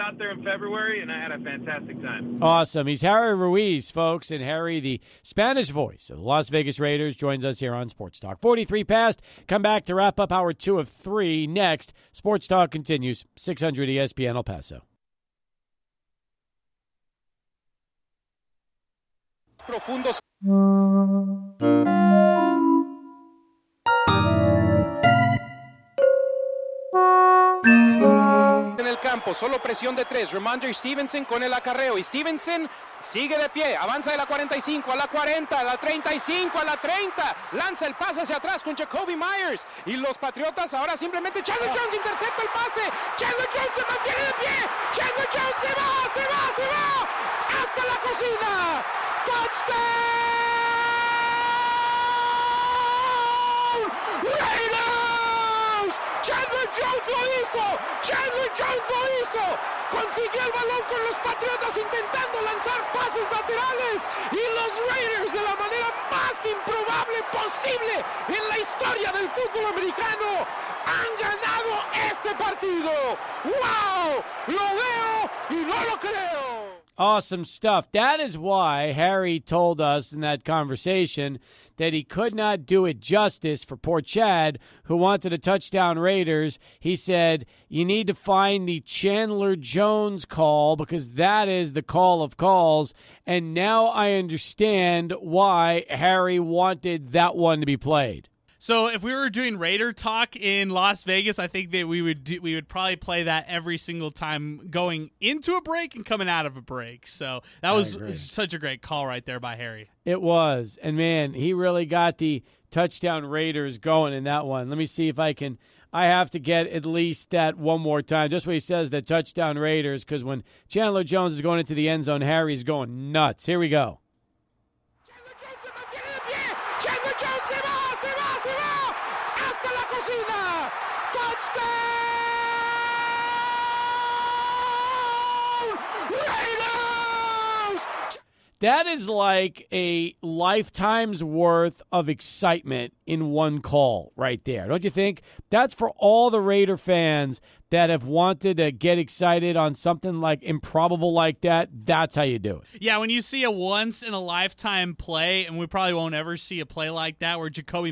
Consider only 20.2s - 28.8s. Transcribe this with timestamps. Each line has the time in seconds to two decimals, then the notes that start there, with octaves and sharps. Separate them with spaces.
20.42 G3
21.61 A#2 D4
21.85 G3 F4
22.11 D#5
22.36 C#4 E4 B5
23.86 B4 C#5 G5 A#5 F6
24.07 F#2 A2 D#3 G4 D5 G#5 D6 D#6
24.23 C#4 E4 D5
25.03 A2 C3 F5 B5
25.98 C5 C#5
26.94 F#4
27.64 A#3 D#5 G6 A6 E7
28.01 G#3 C#4 G#4 C#5